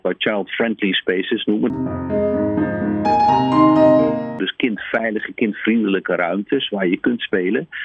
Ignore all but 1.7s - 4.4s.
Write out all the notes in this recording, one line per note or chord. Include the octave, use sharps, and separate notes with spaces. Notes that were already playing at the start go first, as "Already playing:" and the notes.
Already playing: F2 C3 D#3
F2
G#3
G#2
F3
G#2
A#3 G#5
G#5
C3 A#5
D#3 C6
C3 D#5
A#3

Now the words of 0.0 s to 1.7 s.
we child-friendly spaces noemen.